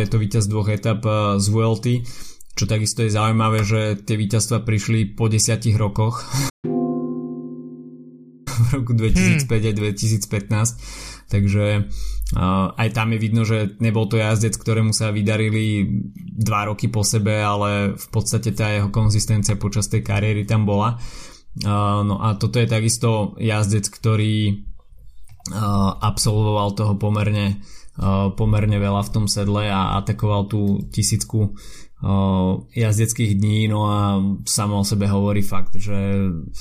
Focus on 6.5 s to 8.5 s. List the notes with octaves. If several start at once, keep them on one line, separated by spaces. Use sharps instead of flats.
D#3 B3 C4 F4 G4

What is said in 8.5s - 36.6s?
v roku 2005 hmm. a 2015. Takže uh, aj tam je vidno, že nebol to jazdec, ktorému sa vydarili dva roky po sebe, ale v podstate tá jeho konzistencia počas tej kariéry tam bola. No a toto je takisto jazdec, ktorý absolvoval toho pomerne, pomerne veľa v tom sedle a atakoval tú tisícku jazdeckých dní, no a samo o sebe hovorí fakt, že